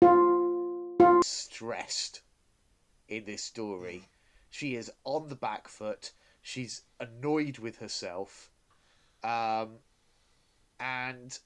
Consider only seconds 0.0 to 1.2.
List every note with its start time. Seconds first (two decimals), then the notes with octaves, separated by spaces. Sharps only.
0.02 F4
1.00 F4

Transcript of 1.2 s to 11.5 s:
stressed in this story. She is on the back foot. She's annoyed with herself, um, and